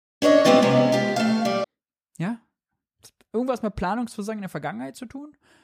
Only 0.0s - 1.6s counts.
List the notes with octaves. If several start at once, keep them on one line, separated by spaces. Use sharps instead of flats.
C#4 D4 C#5 D#5
G3 G#3 B3 C4 F4 G4
C3 G#3 B3 C#4
F4 G4
A3 F5
G3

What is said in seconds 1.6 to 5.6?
Ja? Irgendwas mit Planungsversagen in der Vergangenheit zu tun?